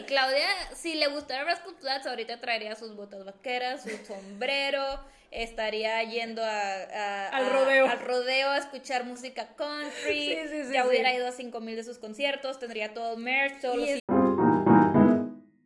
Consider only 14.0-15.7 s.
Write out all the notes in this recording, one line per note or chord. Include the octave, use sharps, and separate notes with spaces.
G3 C4 F4 G#4
E3 G3 A#3 D#4 F#4
E3 G3 A#3 D#4 F#4
D#3 G#3 B3 E4